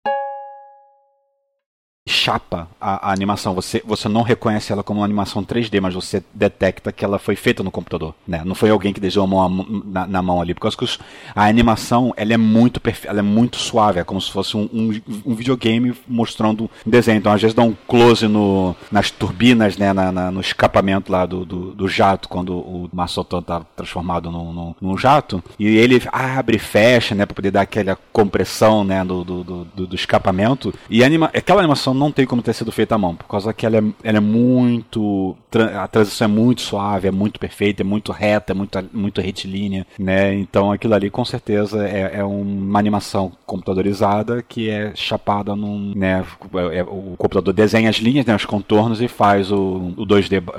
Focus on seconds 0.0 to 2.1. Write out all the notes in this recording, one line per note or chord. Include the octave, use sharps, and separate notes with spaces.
C#5 G#5